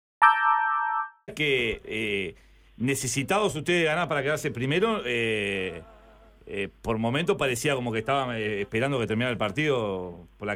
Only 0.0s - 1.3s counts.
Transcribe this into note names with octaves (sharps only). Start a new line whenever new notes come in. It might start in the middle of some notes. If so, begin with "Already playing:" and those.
A5 A#5 D6 E6 G6